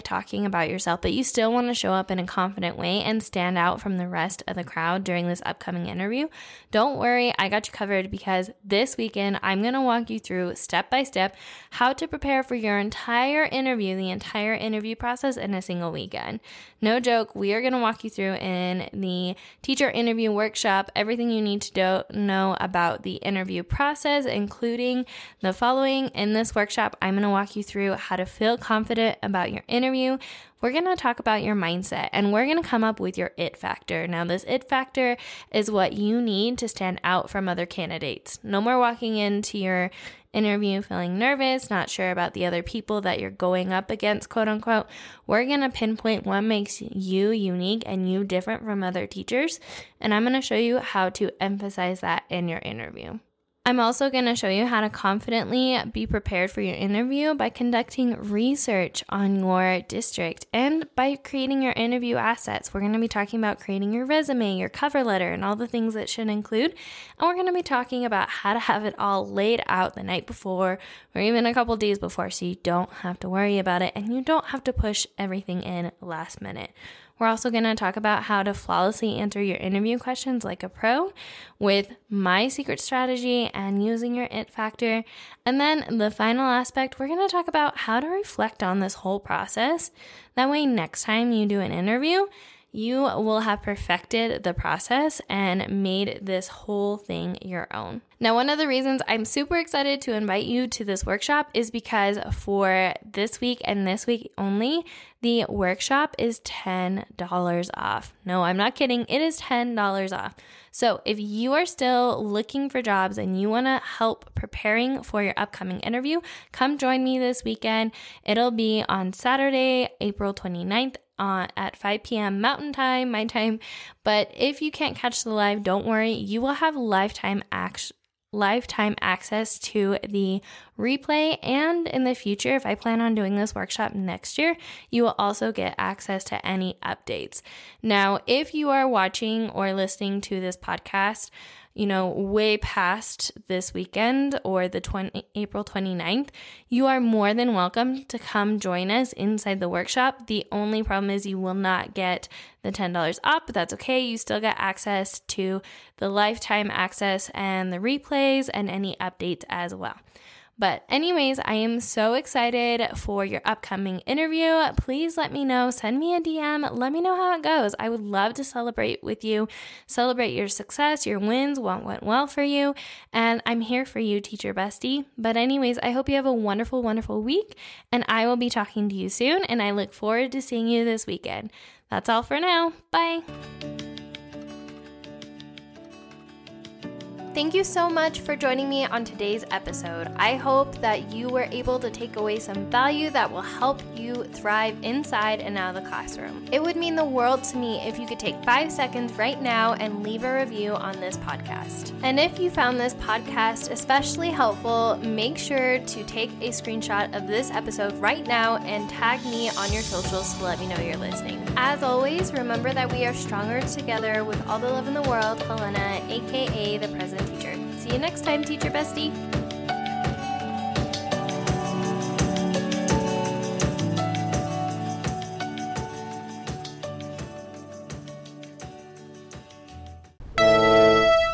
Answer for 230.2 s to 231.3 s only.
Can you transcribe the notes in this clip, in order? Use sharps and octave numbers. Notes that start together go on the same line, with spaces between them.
A2 D#3 A4 E5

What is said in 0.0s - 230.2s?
talking about yourself, but you still want to show up in a confident way and stand out from the rest of the crowd during this upcoming interview. Don't worry, I got you covered because this weekend I'm going to walk you through step by step how to prepare for your entire interview, the entire interview process in a single weekend. No joke, we are going to walk you through in the teacher interview workshop everything you need to know about the interview process, including the following. In this workshop, I'm going to walk you through how to feel confident about your interview. We're going to talk about your mindset and we're going to come up with your it factor. Now, this it factor is what you need to stand out from other candidates. No more walking into your interview feeling nervous, not sure about the other people that you're going up against, quote unquote. We're going to pinpoint what makes you unique and you different from other teachers. And I'm going to show you how to emphasize that in your interview. I'm also going to show you how to confidently be prepared for your interview by conducting research on your district and by creating your interview assets. We're going to be talking about creating your resume, your cover letter, and all the things that should include. And we're going to be talking about how to have it all laid out the night before or even a couple days before so you don't have to worry about it and you don't have to push everything in last minute. We're also going to talk about how to flawlessly answer your interview questions like a pro with my secret strategy and using your it factor. And then the final aspect, we're going to talk about how to reflect on this whole process. That way, next time you do an interview, you will have perfected the process and made this whole thing your own. Now, one of the reasons I'm super excited to invite you to this workshop is because for this week and this week only, the workshop is $10 off. No, I'm not kidding. It is $10 off. So if you are still looking for jobs and you want to help preparing for your upcoming interview, come join me this weekend. It'll be on Saturday, April 29th uh, at 5 p.m. Mountain Time, my time. But if you can't catch the live, don't worry. You will have lifetime action lifetime access to the replay. And in the future, if I plan on doing this workshop next year, you will also get access to any updates. Now, if you are watching or listening to this podcast, you know, way past this weekend or the 20, April 29th, you are more than welcome to come join us inside the workshop. The only problem is you will not get the $10 off, but that's okay. You still get access to the lifetime access and the replays and any updates as well. But, anyways, I am so excited for your upcoming interview. Please let me know. Send me a DM. Let me know how it goes. I would love to celebrate with you, celebrate your success, your wins, what went well for you. And I'm here for you, teacher bestie. But, anyways, I hope you have a wonderful, wonderful week. And I will be talking to you soon. And I look forward to seeing you this weekend. That's all for now. Bye. Thank you so much for joining me on today's episode. I hope that you were able to take away some value that will help you thrive inside and out of the classroom. It would mean the world to me if you could take five seconds right now and leave a review on this podcast. And if you found this podcast especially helpful, make sure to take a screenshot of this episode right now and tag me on your socials to let me know you're listening. As always, remember that we are stronger together with all the love in the world, Helena, aka the President. See you next time, teacher bestie.